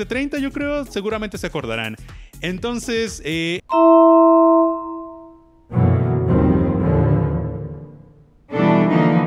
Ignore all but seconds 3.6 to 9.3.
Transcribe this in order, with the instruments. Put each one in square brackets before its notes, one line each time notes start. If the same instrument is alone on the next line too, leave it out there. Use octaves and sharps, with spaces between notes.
[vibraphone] E4 E5 A#5 C6
[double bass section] F#2 B2 D3 E3 F#3 A#3
F#1 D#2 D#3 F3 G3 C4
D#2 A2 D3 E3 F3
[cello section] B2 E3 G3 D4 A4
D3 E3 F3 A#3 D#4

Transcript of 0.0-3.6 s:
30 yo creo seguramente se acordarán. Entonces, eh,